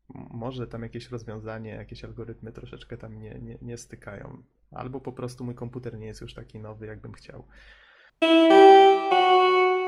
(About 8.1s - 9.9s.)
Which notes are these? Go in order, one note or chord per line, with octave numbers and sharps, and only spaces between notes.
E4
G4
F#4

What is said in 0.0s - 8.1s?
może tam jakieś rozwiązanie, jakieś algorytmy troszeczkę tam nie, nie, nie stykają. Albo po prostu mój komputer nie jest już taki nowy, jakbym chciał.